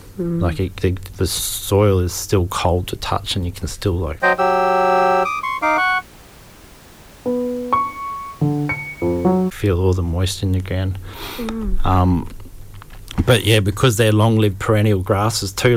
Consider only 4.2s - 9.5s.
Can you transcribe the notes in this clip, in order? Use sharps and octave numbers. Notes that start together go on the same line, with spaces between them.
F#3 C5 D#5 G5
F#3 G4 E6
D6 D#6
C6 C#6
D#4 F5 D6
F#5 C#6
B3
C#6
D3
C#7
F2
F#3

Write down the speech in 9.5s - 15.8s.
feel all the moisture in the ground. Um, but yeah, because they're long-lived perennial grasses too.